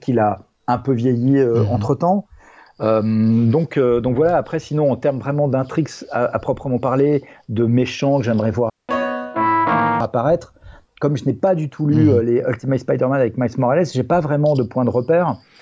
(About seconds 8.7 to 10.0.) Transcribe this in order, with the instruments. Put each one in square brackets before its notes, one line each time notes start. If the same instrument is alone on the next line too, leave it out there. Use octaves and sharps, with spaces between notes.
[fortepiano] B3 C#5 D#5
[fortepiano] A2 [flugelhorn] E4
[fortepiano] A2 D#3 E3 [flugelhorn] A#3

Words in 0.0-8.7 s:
qu'il a un peu vieilli. -hmm. entre temps. donc, donc voilà. Après, sinon, en termes vraiment d'intrigues à, à, proprement parler, de méchants que j'aimerais voir